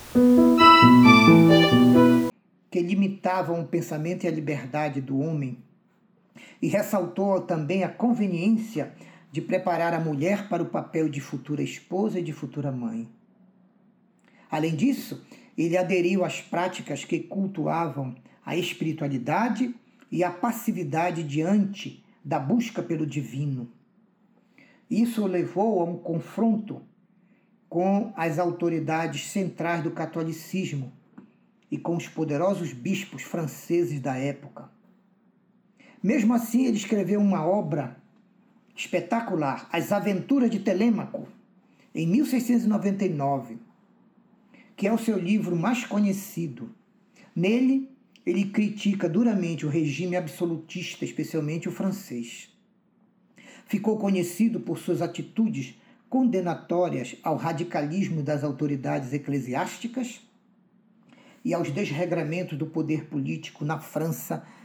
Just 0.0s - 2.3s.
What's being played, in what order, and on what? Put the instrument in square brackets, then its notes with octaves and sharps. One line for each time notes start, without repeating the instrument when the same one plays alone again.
[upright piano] B3
E4
[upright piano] E4 [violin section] B5 E6
[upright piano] B2
[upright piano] A2 [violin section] A5 D6
[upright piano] E3
[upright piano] G4 [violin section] D5
[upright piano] B2
[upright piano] E4 [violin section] B4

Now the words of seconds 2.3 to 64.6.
que limitavam o pensamento e a liberdade do homem. E ressaltou também a conveniência de preparar a mulher para o papel de futura esposa e de futura mãe. Além disso, ele aderiu às práticas que cultuavam a espiritualidade e a passividade diante da busca pelo divino. Isso levou a um confronto com as autoridades centrais do catolicismo e com os poderosos bispos franceses da época. Mesmo assim, ele escreveu uma obra espetacular As Aventuras de Telêmaco, em 1699, que é o seu livro mais conhecido. Nele, ele critica duramente o regime absolutista, especialmente o francês. Ficou conhecido por suas atitudes condenatórias ao radicalismo das autoridades eclesiásticas e aos desregramentos do poder político na França